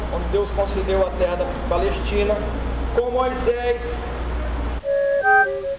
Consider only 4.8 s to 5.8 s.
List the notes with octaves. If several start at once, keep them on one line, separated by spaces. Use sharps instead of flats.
C#5 D#5
G#4 G5 G6
G4 C#5
C#5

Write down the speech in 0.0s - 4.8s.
onde Deus concedeu a terra da Palestina. Com Moisés,